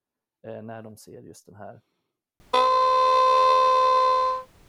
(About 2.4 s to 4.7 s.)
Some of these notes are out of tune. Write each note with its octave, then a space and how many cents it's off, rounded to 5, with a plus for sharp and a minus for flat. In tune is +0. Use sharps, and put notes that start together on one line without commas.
C5 -25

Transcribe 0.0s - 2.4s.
eh, när de ser just den här